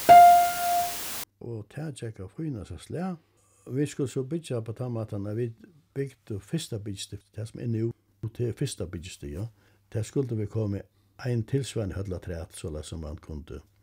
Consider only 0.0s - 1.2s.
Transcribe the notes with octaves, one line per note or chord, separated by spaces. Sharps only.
F5